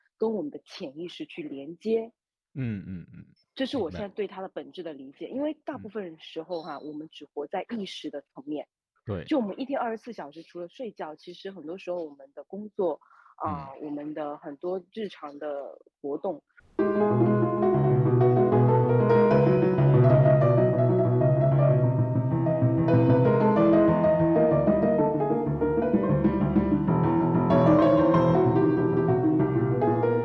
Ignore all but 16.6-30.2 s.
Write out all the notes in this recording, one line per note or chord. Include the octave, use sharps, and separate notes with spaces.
G#3 G4
G#3
G#4
B2
F4
G#3
G#3 F4
G#3
F#4
C#2
F#4
B2
B2 G4
B3 F#4
G#3 F#4
B2 G#4
B3 A4
B2
A#4
G#3
A#4
G#3
C#2 B4
F#3
F#3
C#2
B2
E5
C#2 D#5
C#2 D#5
B2 D5
F#3 D#5
B2
E5
F#3
E5
B2
C#2 D#5
C#2 E5
C#2
D5
D#5
B2
C3
C3
C3
E2
E3 D#5
C3
E2
B4
C3
C3 B4
G#3 A#4
G#3 A4
E3 D5
G#3 D#5
E2
E2 D#5
E2
A#3 D#5
D2 D5
G3 D#5
A#3 D#5
D3 A4
D3
G#4
A#3
D2
D3 A#4
A#3 B4
G3
C5
D2
G3
D2
G3
D3
E1
E2
E1
E1
E1 C#5
D#3 D5
C5
D#3 C#5
E2 C5
E1 C5
E2
F#4
C3
G4
D#3
E1 G4
E1 G4
C3 F#4
D#3
C2 G4
A#2
G4
B3
G#4
A#2
B3 A#4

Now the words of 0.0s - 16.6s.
跟我们的潜意识去连接。嗯嗯嗯，这是我现在对它的本质的理解。因为大部分时候哈，我们只活在意识的层面。对。就我们一天二十四小时，除了睡觉，其实很多时候我们的工作啊，我们的很多日常的活动。